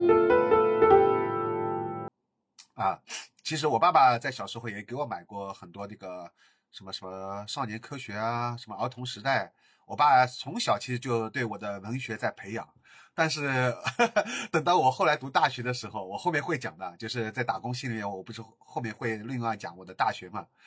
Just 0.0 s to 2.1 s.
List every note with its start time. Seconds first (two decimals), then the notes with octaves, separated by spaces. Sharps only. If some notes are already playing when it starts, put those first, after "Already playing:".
Already playing: A2 F4
0.09 A4
0.30 B4
0.51 A4
0.82 A4
0.90 G4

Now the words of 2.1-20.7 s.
啊，其实我爸爸在小时候也给我买过很多这个什么什么少年科学啊，什么儿童时代。我爸从小其实就对我的文学在培养。但是等到我后来读大学的时候，我后面会讲的，就是在打工系里面，我不是后面会另外讲我的大学嘛。